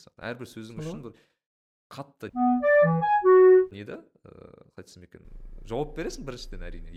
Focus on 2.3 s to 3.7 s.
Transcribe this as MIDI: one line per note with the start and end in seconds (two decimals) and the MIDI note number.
2.36 2.55 59
2.62 2.82 74
2.83 2.98 52
3.02 3.16 80
3.24 3.58 66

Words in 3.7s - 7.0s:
не да ыыы қалай айтсам екен жауап бересің біріншіден әрине.